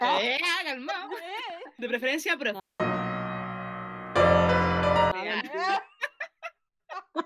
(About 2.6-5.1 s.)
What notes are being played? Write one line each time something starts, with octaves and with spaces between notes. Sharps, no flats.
B1 A#2 F#3 D#5
F1 F2 F3 D5
B4
D5
A#5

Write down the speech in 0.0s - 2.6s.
Eh. De preferencia, profe.